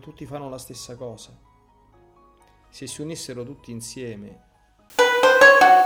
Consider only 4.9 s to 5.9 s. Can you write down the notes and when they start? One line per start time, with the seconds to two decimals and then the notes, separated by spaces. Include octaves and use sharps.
4.99 B4
5.23 C5
5.41 C#5
5.61 F#4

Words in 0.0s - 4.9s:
tutti fanno la stessa cosa se si unissero tutti insieme